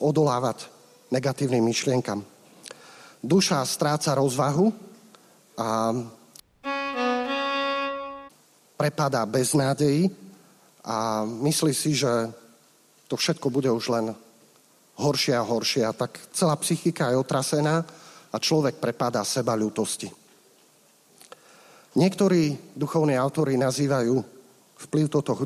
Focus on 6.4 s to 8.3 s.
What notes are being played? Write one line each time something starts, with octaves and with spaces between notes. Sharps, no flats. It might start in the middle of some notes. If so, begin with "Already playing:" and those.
C#4
B3
C#4